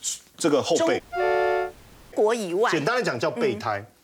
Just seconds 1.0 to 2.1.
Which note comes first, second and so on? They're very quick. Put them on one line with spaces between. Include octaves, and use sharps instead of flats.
F5 F#4 D5 A4